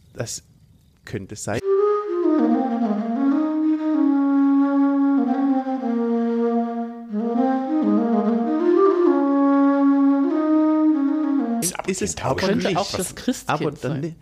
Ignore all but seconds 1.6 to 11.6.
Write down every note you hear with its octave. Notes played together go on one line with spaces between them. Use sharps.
G4
G#4
F4
D#4
A#3
A#3
C4
A#3
A#3
G#3
G#3
A#3
C#4
D#4
D#4
D#4
C#4
A#3
C4
C#4
C4
C4
A#3
G#3
A#3
C4
D#4
G#3
A#3
G#3
G#3
A#3
D#4
F4
G4
D#4
F4
C#4
F4
D#4
C#4
D#4
C#4
A#3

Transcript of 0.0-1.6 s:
Das könnte sein.